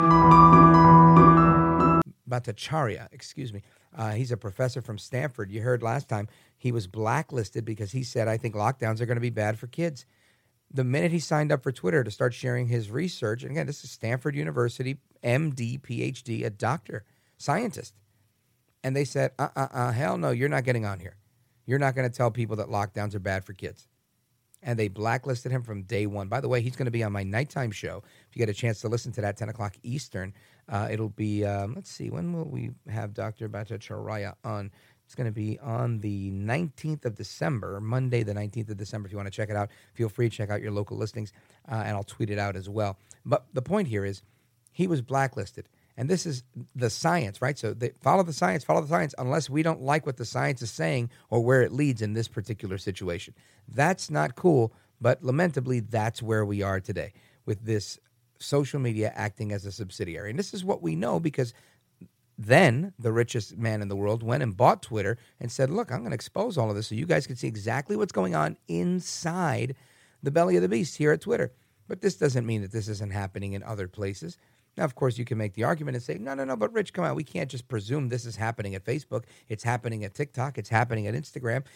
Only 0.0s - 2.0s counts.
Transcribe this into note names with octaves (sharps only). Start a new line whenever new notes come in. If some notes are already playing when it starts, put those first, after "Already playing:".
Already playing: E3 D6
B5
E2
D6
E3 D6
B5
E2
E3 D6
E6
E2
E3 E6